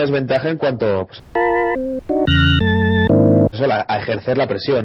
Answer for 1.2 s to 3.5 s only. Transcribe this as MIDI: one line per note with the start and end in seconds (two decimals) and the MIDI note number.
1.35 1.75 65
1.35 1.75 70
1.35 1.75 81
1.35 1.75 83
1.76 1.99 60
2.09 2.25 62
2.09 2.25 63
2.09 2.25 66
2.27 2.59 40
2.27 2.59 49
2.27 2.59 89
2.27 2.59 90
2.27 2.59 94
2.60 3.07 42
2.60 3.07 57
2.60 3.07 81
2.60 3.07 93
3.09 3.47 44
3.09 3.47 51
3.09 3.47 58
3.09 3.47 60
3.09 3.47 62
3.09 3.47 64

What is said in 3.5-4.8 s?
eso, la- a ejercer la presión.